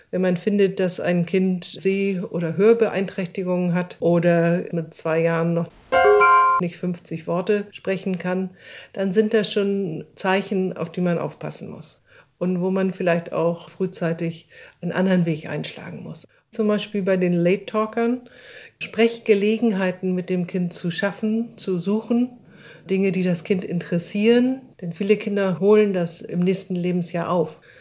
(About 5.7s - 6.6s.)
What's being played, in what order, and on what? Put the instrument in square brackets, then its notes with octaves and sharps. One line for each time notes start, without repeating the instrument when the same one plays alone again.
[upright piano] C5 F5 F#5
[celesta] G#4
C6 F6 D7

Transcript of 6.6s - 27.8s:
nicht 50 Worte sprechen kann, dann sind das schon Zeichen, auf die man aufpassen muss. Und wo man vielleicht auch frühzeitig einen anderen Weg einschlagen muss. Zum Beispiel bei den Late Talkern, Sprechgelegenheiten mit dem Kind zu schaffen, zu suchen, Dinge, die das Kind interessieren. Denn viele Kinder holen das im nächsten Lebensjahr auf.